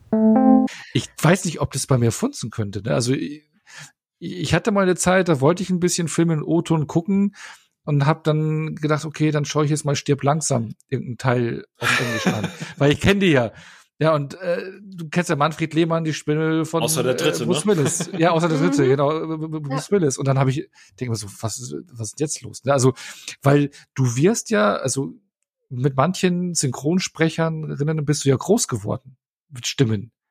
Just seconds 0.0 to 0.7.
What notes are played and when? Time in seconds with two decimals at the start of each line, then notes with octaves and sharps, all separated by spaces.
0.13 A3
0.36 C4